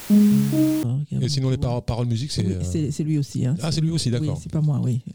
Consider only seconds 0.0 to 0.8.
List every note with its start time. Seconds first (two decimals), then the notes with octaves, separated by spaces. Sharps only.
0.10 G#3
0.31 C#3
0.52 D#4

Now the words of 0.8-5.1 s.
hein, Et sinon les par- paroles musique, c'est. Oui, euh, c'est lui aussi. hein. Ah, c'est lui aussi, d'accord. Oui, c'est pas moi, oui.